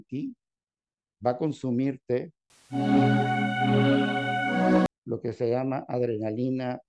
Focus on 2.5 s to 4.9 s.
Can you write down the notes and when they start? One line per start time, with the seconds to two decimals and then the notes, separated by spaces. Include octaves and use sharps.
2.69 B2 G#3 C#4 F#5
3.56 B2 G#3 C#4
4.44 F#3 B3 D#4 C#5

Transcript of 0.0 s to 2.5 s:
ti va a consumirte